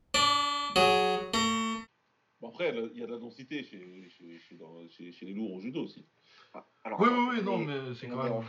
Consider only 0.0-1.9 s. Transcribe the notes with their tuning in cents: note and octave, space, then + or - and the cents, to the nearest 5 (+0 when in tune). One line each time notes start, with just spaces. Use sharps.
D4 -35 D5 +0
F#3 +0 G#4 +15
A3 +35 A#5 +0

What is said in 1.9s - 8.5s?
Bon, après, il y a de la densité chez, chez, chez, dans- chez- chez les lourds au judo aussi. Ah, Alors, Oui, oui, oui, on non, est- mais c'est on quand est en même.